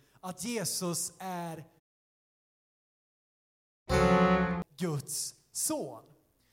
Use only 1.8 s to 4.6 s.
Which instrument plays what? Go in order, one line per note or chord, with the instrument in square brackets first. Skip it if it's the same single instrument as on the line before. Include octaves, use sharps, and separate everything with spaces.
[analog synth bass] C#2 [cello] F3 [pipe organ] F#3 [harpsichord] C4 C#4 A4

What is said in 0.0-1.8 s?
att Jesus är